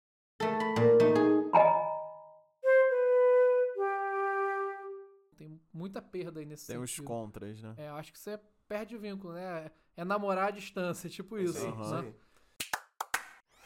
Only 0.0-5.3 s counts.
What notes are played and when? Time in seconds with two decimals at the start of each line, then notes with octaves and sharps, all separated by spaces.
0.40 A3 A4
0.60 B5
0.76 A#2
1.00 A3 D#4
1.15 G#4
1.53 D#5 G#5 A#5 B5
2.64 C5
2.90 B4
3.76 G4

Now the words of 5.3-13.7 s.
Tem muita perda aí nesse Tem os sentido. contras, né? É, acho que você perde vínculo, né? É namorar à distância, tipo isso. Sim, Aham. né?